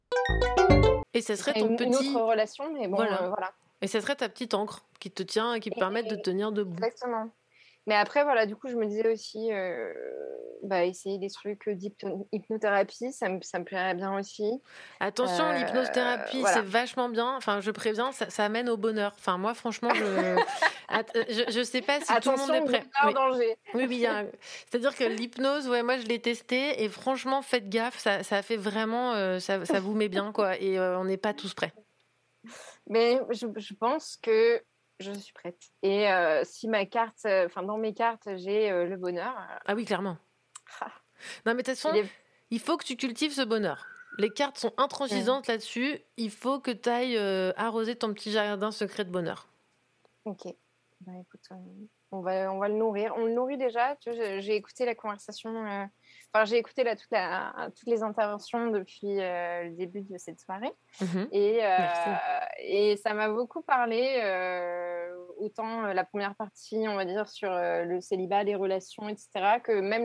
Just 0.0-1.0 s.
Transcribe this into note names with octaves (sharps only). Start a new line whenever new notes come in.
B4 G5
A1 A#6
B4 F#5 B5
F#4 G4 F5 F#5
A1 D#2 G#2 D4 C#5 C7
A4 C5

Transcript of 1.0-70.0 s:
Et ça serait ton une, une petit. autre relation, mais bon, Voilà. euh, voilà. Et ça serait ta petite encre qui te tient et qui te permet de tenir debout. Exactement. Mais après, voilà, du coup, je me disais aussi, euh, bah, essayer des trucs d'hypnothérapie, ça me, ça me plairait bien aussi. Attention, Euh, l'hypnothérapie, voilà. c'est vachement bien. Enfin, je préviens, ça, ça amène au bonheur. Enfin, moi, franchement, je, euh, je, je sais pas si tout le monde Attention, est prêt. Oui. danger. Oui, oui, c'est-à-dire que l'hypnose, ouais, moi, je l'ai testé et franchement, faites gaffe, ça, ça fait vraiment, euh, ça, ça vous met bien, quoi. Et euh, on n'est pas tous prêts. Mais je, je pense que je suis prête. Et euh, si ma carte, euh, enfin, dans mes cartes, j'ai euh, le bonheur. Ah oui, clairement. Non, mais de toute façon, Il est- il faut que tu cultives ce bonheur. Les cartes sont intransigeantes là-dessus. Il faut que tu ailles arroser ton petit jardin secret de bonheur. Ok. Bah, écoute, on va, on va le nourrir. On le nourrit déjà. J'ai- écouté la conversation. euh, Enfin, j'ai écouté là, toute la, toutes les interventions depuis euh, le début de cette soirée. Mhm. Et, euh, et ça m'a beaucoup parlé, autant la première partie, on va dire, sur le célibat, les relations, etc., que même